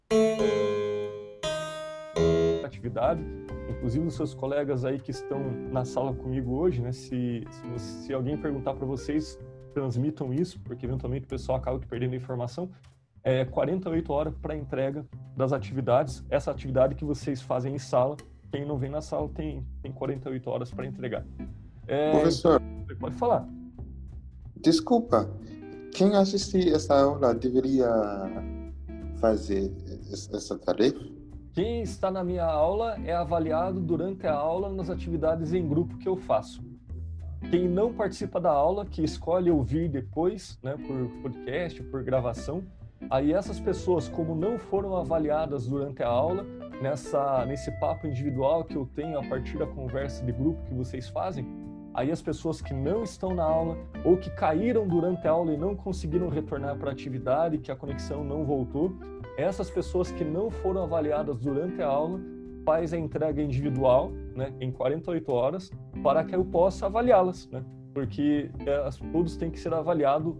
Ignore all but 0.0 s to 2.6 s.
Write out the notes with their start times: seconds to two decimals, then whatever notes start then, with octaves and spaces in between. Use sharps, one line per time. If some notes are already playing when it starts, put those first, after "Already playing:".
0.11 A3
0.39 G#2
1.43 D#4
2.16 E2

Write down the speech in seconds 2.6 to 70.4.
a atividade. Inclusive os seus colegas aí que estão na sala comigo hoje, né? Se, se, se alguém perguntar para vocês, transmitam isso, porque eventualmente o pessoal acaba perdendo a informação é, 48 horas para entrega das atividades. Essa atividade que vocês fazem em sala, quem não vem na sala tem, tem 48 horas para entregar. É, Professor, pode falar. Desculpa, quem assistir essa aula deveria fazer essa tarefa? Quem está na minha aula é avaliado durante a aula nas atividades em grupo que eu faço. Quem não participa da aula, que escolhe ouvir depois, né, por podcast, por gravação, Aí essas pessoas, como não foram avaliadas durante a aula, nessa nesse papo individual que eu tenho a partir da conversa de grupo que vocês fazem, aí as pessoas que não estão na aula ou que caíram durante a aula e não conseguiram retornar para a atividade, que a conexão não voltou, essas pessoas que não foram avaliadas durante a aula, faz a entrega individual, né, em 48 horas, para que eu possa avaliá-las, né? Porque é, todos têm que ser avaliados